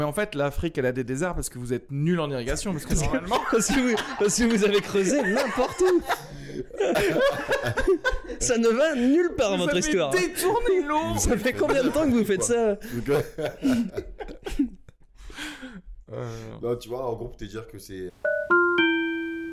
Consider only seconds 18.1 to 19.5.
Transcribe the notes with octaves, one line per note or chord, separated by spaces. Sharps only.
D5 D#5 F#6
F4 C6 F6
E4 G6 D7 G7